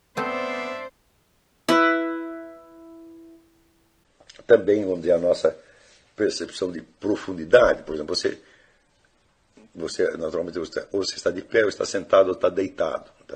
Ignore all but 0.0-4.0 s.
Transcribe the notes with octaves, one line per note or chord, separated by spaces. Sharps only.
A3 B3 C4 D4 C5 D5 E5
E4 B4